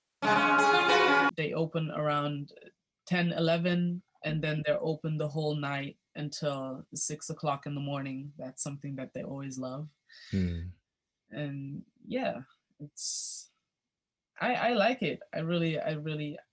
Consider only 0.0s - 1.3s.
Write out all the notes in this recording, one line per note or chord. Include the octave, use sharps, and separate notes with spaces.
C#3 G#3 C#4
C#4
G#4
F4
F#4 B4
C#4